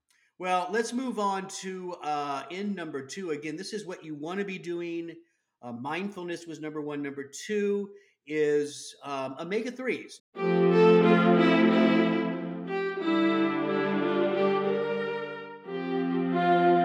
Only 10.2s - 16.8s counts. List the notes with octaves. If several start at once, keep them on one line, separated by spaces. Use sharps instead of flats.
F3 A3 C4 G4
A4
F4
E4
E4
G4
D3 G3 D4 E4
E4
F4
G4
A#4
F3 C4 G4
F4